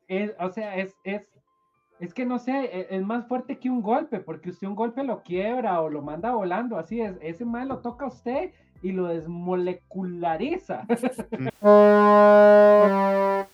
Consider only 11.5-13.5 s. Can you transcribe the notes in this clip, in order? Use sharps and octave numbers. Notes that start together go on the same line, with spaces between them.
G#3
G3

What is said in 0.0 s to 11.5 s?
o sea, es, es, es que no sé, e, es, más fuerte que un golpe, porque usted un golpe lo quiebra o lo manda volando, así es. Ese mal lo toca a usted y lo desmoleculariza.